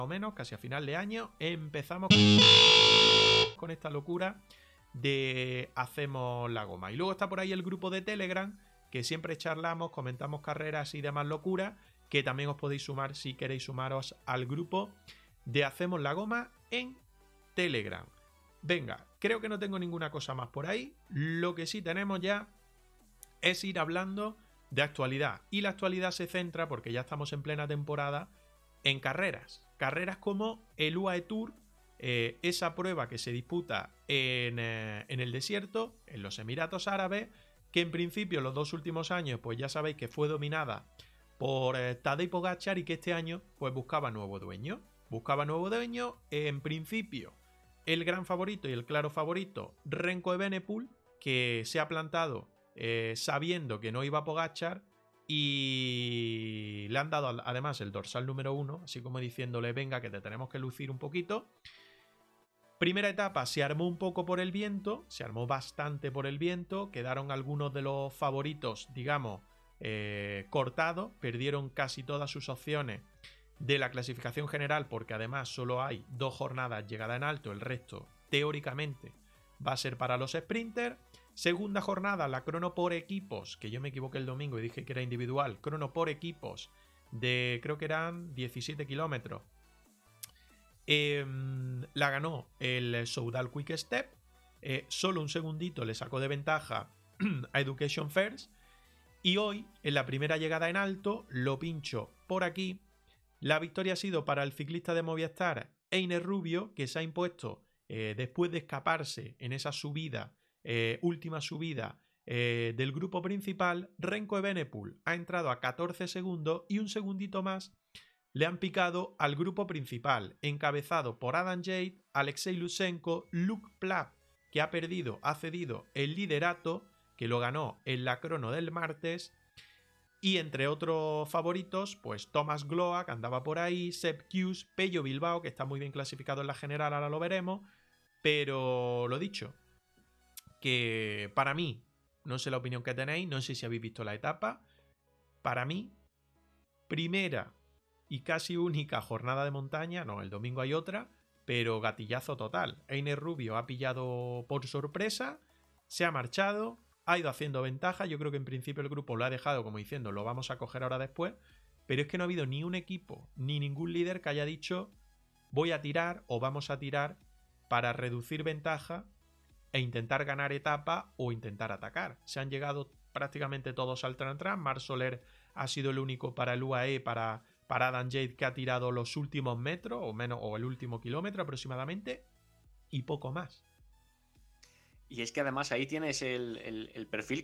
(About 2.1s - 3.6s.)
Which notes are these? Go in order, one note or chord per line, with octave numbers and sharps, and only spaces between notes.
G#2 G#3
A4 B4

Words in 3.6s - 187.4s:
con esta locura de hacemos la goma. Y luego está por ahí el grupo de Telegram, que siempre charlamos, comentamos carreras y demás locura, que también os podéis sumar si queréis sumaros al grupo de Hacemos la goma en Telegram. Venga, creo que no tengo ninguna cosa más por ahí. Lo que sí tenemos ya es ir hablando de actualidad. Y la actualidad se centra, porque ya estamos en plena temporada, en carreras. Carreras como el UAE Tour, eh, esa prueba que se disputa en, eh, en, el desierto, en los Emiratos Árabes, que en principio los dos últimos años, pues ya sabéis que fue dominada por eh, Tadej y que este año, pues buscaba nuevo dueño. Buscaba nuevo dueño, en principio, el gran favorito y el claro favorito, Renko Evenepoel, que se ha plantado eh, sabiendo que no iba a Pogachar y le han dado además el dorsal número uno, así como diciéndole, venga, que te tenemos que lucir un poquito. Primera etapa se armó un poco por el viento, se armó bastante por el viento, quedaron algunos de los favoritos, digamos, eh, cortados, perdieron casi todas sus opciones de la clasificación general porque además solo hay dos jornadas llegada en alto, el resto teóricamente va a ser para los sprinters. Segunda jornada, la crono por equipos, que yo me equivoqué el domingo y dije que era individual, crono por equipos de creo que eran 17 kilómetros. Em, la ganó el Soudal Quick Step. Eh, solo un segundito le sacó de ventaja a Education First. Y hoy, en la primera llegada en alto, lo pincho por aquí. La victoria ha sido para el ciclista de Movistar, Einer Rubio, que se ha impuesto eh, después de escaparse en esa subida eh, última subida eh, del grupo principal, Renko Evenepoel. Ha entrado a 14 segundos y un segundito más le han picado al grupo principal, encabezado por Adam Jade, Alexei Lusenko, Luke Platt, que ha perdido, ha cedido el liderato, que lo ganó en la crono del martes, y entre otros favoritos, pues Thomas Gloa, que andaba por ahí, Seb Hughes, Pello Bilbao, que está muy bien clasificado en la general, ahora lo veremos, pero lo dicho, que para mí, no sé la opinión que tenéis, no sé si habéis visto la etapa, para mí, primera y casi única jornada de montaña, no, el domingo hay otra, pero gatillazo total. Einer Rubio ha pillado por sorpresa, se ha marchado, ha ido haciendo ventaja, yo creo que en principio el grupo lo ha dejado como diciendo, lo vamos a coger ahora después, pero es que no ha habido ni un equipo, ni ningún líder que haya dicho, voy a tirar o vamos a tirar para reducir ventaja e intentar ganar etapa o intentar atacar. Se han llegado prácticamente todos al tran tran. Mar Soler ha sido el único para el UAE, para, para Adam Jade, que ha tirado los últimos metros, o menos, o el último kilómetro aproximadamente, y poco más. Y es que además ahí tienes el, perfil